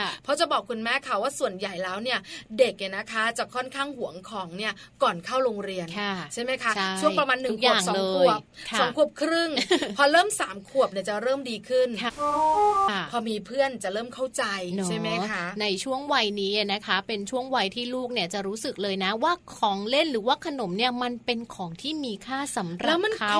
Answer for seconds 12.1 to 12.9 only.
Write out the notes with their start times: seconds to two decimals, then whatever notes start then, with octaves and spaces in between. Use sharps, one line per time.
12.17 D4
12.31 D4
12.35 D#4
12.54 G#4
12.72 G4